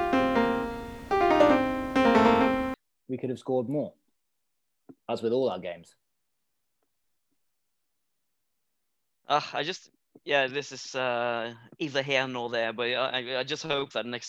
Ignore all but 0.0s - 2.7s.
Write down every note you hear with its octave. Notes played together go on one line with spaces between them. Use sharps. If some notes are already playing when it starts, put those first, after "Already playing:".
Already playing: F4 G4
C4
A#3
G4
F4
D#4
D4
C4
C4
A#3
A3
A#3
C4